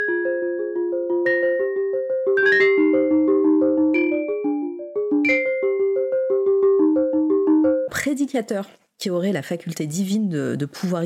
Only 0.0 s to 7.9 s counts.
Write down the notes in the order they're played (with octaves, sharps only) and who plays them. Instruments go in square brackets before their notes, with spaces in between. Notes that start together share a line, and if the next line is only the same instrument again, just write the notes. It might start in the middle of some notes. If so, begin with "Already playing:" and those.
Already playing: [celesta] G#4 G#6
F4
C5
F4
G#4
F4
C5
F4
C5 A#6
C5
G4
G4
C5
C5
G4
G6
G4 G#6
A#6
G4 C7
D#4
C5
D#4
G4
D#4
C5
D#4
F4 D7
D5
G#4
D4
F4
D5
G#4
D4
D7
C5 C7
C5
G4
G4
C5
C5
G4
G4
G4
D#4
C5
D#4
G4
D#4
C5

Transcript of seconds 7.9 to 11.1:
prédicateur qui aurait la faculté divine de, pouvoir